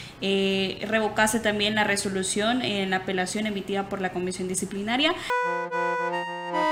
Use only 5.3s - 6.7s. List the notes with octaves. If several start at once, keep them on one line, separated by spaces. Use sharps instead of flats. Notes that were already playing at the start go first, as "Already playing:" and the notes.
Already playing: B4
F3
F3 B4
F3
A#5
F3
D#4 B5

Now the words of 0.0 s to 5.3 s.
Eh, revocase también la resolución en la apelación emitida por la Comisión Disciplinaria